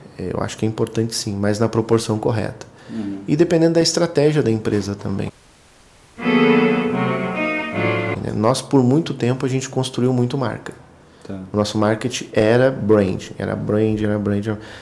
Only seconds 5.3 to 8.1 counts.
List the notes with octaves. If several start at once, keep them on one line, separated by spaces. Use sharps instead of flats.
D#3 F#3 A#3 B3 G#4 A4
C3 F#3 A3
A#3 D#4
A2 F3 F#3 D4 F4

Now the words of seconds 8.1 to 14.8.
Né? Nós, por muito tempo, a gente construiu muito marca. Tá. O nosso marketing era brand. Era brand, era brand.